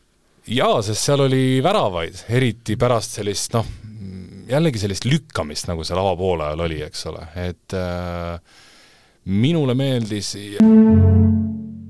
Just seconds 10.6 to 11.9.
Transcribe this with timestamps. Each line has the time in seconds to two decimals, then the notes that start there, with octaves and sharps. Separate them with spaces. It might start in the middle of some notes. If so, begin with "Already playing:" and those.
Already playing: A3
10.88 F#2 C#3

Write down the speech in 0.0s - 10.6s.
jaa, sest seal oli väravaid, eriti pärast sellist noh, jällegi sellist lükkamist, nagu seal avapoolajal oli, eks ole, et äh, minule meeldis,